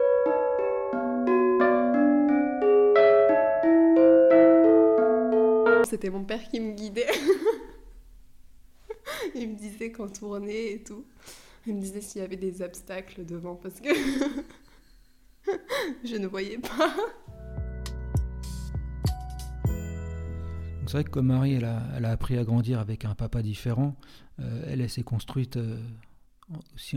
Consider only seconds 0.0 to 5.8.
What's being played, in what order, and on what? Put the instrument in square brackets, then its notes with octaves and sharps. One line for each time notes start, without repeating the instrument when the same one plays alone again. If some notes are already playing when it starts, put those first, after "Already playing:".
Already playing: [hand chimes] B4 [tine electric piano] C#5
[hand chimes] D#4
G4
B3
F#4
[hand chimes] B3 [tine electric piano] D5
[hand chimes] D4
C4
G#4
[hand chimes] C#5 [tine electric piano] E5
[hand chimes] D#4
E4
C5
[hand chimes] E4 [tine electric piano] E5
[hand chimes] A4
B3
A4
[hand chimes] B3 [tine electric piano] A#4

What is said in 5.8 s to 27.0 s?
c'était mon père qui me guidait. Il me disait quand tourner et tout. Il me disait s'il y avait des obstacles devant parce que je ne voyais pas. C'est vrai que comme Marie, elle a, elle appris à grandir avec un papa différent, euh, elle, elle s'est construite euh, aussi